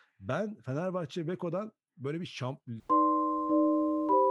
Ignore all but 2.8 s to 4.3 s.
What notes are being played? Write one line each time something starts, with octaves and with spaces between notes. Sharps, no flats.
D#4 B4 D5 C6
D#4 B4 D5
G4 C5 B5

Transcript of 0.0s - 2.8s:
Ben Fenerbahçe Beko'dan böyle bir şamp